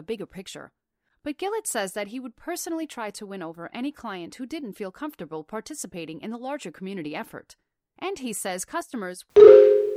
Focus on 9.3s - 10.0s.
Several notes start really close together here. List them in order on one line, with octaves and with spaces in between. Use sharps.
G#4 A4 F#4 C5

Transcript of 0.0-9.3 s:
bigger picture. But Gillett says that he would personally try to win over any client who didn't feel comfortable participating in the larger community effort. And he says customers